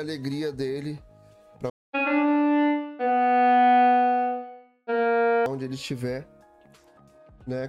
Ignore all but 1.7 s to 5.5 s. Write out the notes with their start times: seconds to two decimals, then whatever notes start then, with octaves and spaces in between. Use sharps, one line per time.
1.94 C#4
2.06 D4
3.00 B3
4.88 A#3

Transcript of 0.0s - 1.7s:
a alegria dele para